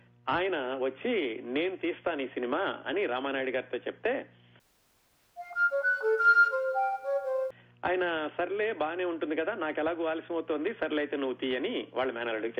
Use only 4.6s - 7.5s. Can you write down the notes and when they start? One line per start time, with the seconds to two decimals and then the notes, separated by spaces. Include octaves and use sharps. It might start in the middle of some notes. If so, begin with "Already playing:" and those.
5.38 F5
5.54 F6
5.70 C#5
5.82 F#6
6.02 A4
6.18 F6
6.50 C5
6.74 G5
7.03 C#5
7.24 C5